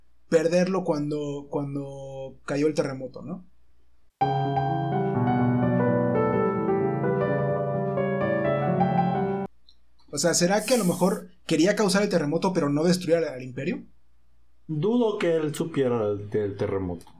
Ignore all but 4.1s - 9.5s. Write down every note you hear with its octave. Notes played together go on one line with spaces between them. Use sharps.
C#3 G5
C#3
G5
E3
G3 F#5
B2
F#5
B2
F#3 D5
B4
A2
A2
A4
G3 A4
E3
G4
C#3
G3 B4
D5
C#3
D5
C#3
D5
G3
G3 C#5
A2 D5
C#3 E5
F#5
F#3
G5
F#3
G5
G3 F#5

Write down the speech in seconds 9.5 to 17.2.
O sea, ¿será que a lo mejor quería causar el terremoto pero no destruir al, Imperio? Dudo que él supiera del terremoto.